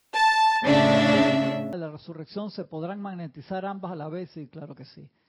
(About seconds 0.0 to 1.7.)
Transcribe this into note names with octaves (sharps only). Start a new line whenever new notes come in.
A5
A2 C#3 D4 E5